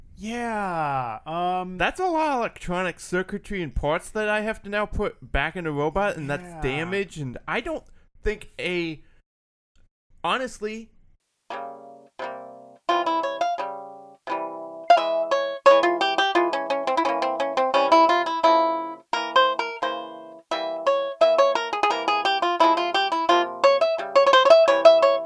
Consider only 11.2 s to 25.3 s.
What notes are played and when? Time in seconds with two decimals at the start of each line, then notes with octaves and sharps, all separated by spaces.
11.50 C#3 G3 A#3
12.19 C3 G3 A#3
12.89 C3 E3 G3 F4
13.06 E4
13.23 C#5
13.41 F5
13.58 C#3 G3
14.27 C3 E3 G3
14.90 F5
14.97 E3 G#3 E5
15.31 C#5
15.66 E3 G#3 C#5
15.83 F4
16.01 G4
16.18 G4
16.35 E3 G#3 F4
16.53 C#4
16.70 C#4
16.87 C4
16.97 E4
17.05 E3 A#3 C#4
17.22 C4
17.40 C#4
17.57 C4
17.74 C3 E3 G3 C#4
17.92 E4
18.09 F4
18.26 E4
18.43 C#3 F3 A#3 E4
19.13 E3 A#3 A#4
19.36 C5
19.59 A#4
19.82 C#3 E3 A#3 C5
20.51 E3 G3 A#3 E5
20.87 C#5
21.21 E3 A#3 E5
21.38 C#5
21.55 A#4
21.73 G#4
21.83 G#4
21.90 C3 E3 A#3 A#4
22.08 G#4
22.25 G4
22.42 F4
22.60 C3 F3 G#3 E4
22.77 F4
22.94 G4
23.12 E4
23.29 C3 F3 A#3 F4
23.64 C#5
23.81 E5
23.98 C#3 G3
24.16 C#5
24.26 C#5
24.33 C5
24.45 C#5
24.50 E5
24.68 C3 E3 G3 C#5
24.85 E5
25.02 C#5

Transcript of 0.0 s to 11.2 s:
Yeah. Um That's a lot of electronic circuitry and parts that I have to now put back in a robot and Yeah. that's damage and I don't think a honestly